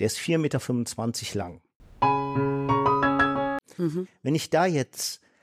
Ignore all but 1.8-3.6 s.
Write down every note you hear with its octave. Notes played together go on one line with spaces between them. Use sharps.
C#3 G#5 B5
C#3
C#3 A#5 C#6
B5 D#6
C#4 E6 G#6
E6 G#6
C#4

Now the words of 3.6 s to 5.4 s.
Mhm. Wenn ich da jetzt